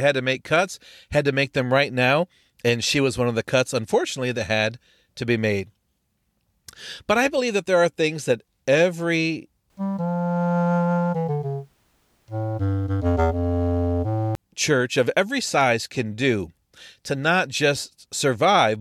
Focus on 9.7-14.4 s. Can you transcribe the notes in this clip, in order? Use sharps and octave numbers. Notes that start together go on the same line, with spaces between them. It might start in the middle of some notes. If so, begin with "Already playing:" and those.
G3
F3
E3
D3
C#3
A2
G2
G2
F2
E2
F2
A2